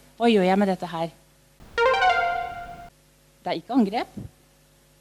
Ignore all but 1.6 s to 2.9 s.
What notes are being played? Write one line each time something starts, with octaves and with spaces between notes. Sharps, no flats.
A#4
C5
G5
F#5
F5